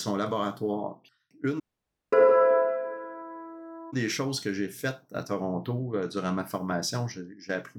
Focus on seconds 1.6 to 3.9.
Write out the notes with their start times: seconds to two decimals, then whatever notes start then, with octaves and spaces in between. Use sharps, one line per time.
2.12 E4 A4 C5